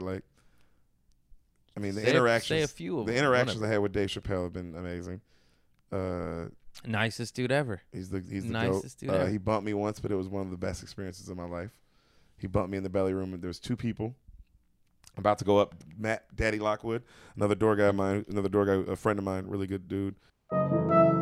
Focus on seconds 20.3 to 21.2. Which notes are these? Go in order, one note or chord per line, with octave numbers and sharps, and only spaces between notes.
F#1 D#5
F#2 E3 A3 E4
F#1 E5